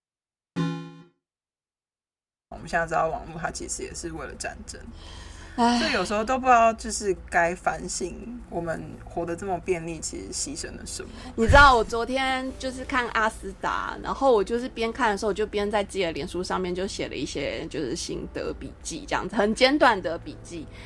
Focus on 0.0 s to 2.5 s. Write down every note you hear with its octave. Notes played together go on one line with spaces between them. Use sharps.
E3 C#4 F4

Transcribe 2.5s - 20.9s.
我们现在知道网络它其实也是为了战争。所以有时候都不知道，就是该反省我们活得这么便利，其实牺牲了什么。你知道，我昨天就是看阿斯达，然后我就是边看的时候，就边在自己的脸书上面就写了一些就是心得笔记，这样子很简短的笔记。